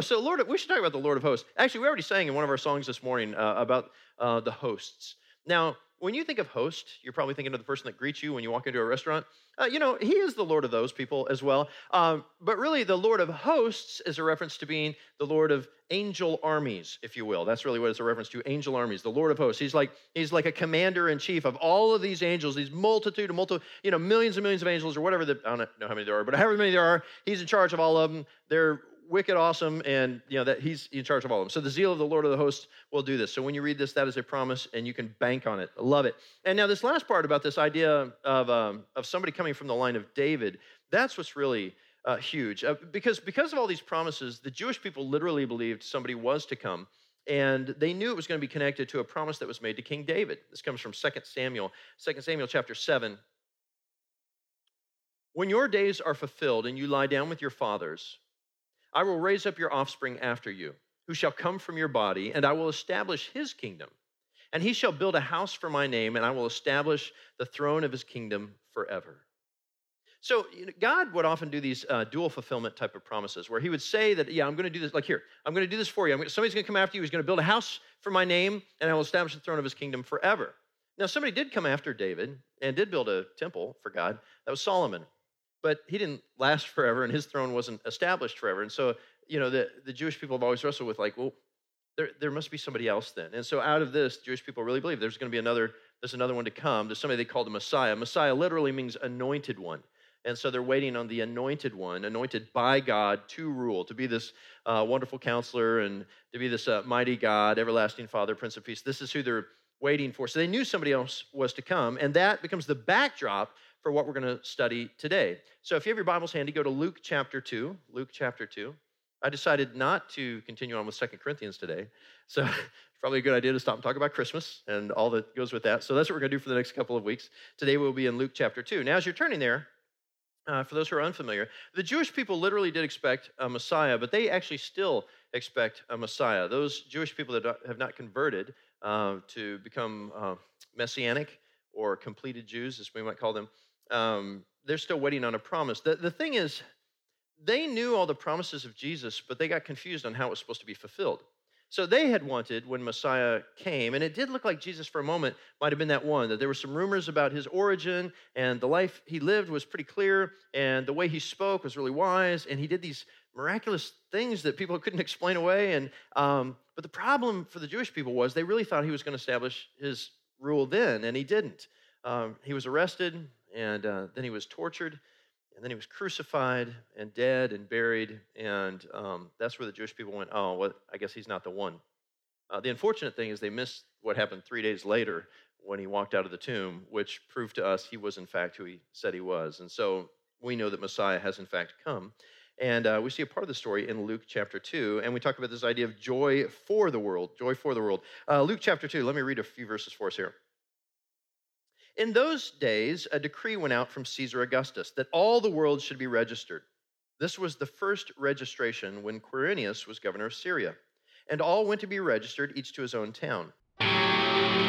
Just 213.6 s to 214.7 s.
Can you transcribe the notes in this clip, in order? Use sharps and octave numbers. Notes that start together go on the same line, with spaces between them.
A2 F#3 G4